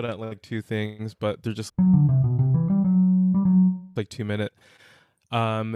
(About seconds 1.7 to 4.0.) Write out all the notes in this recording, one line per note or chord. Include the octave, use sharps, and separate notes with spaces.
F#3
D3
C3
B2
C3
E3
G3
F#3
G3
F#3